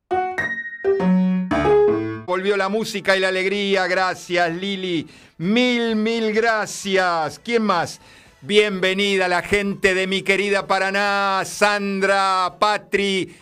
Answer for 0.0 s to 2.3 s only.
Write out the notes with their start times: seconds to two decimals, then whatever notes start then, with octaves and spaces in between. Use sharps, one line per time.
0.11 F#4
0.38 A#6
0.84 G4
1.00 F#3
1.51 D2
1.65 G#4
1.88 A2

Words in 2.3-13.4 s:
volvió la música y la alegría. Gracias, Lili. Mil, mil gracias. ¿Quién más? Bienvenida la gente de mi querida Paraná, Sandra, Patri